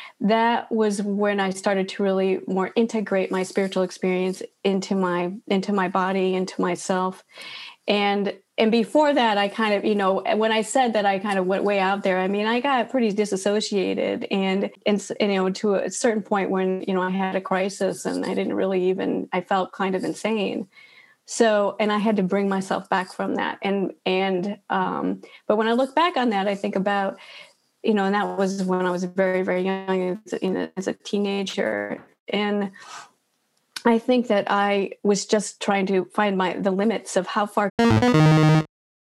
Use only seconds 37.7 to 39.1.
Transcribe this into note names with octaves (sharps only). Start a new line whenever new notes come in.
A#3
A2
B3
D#3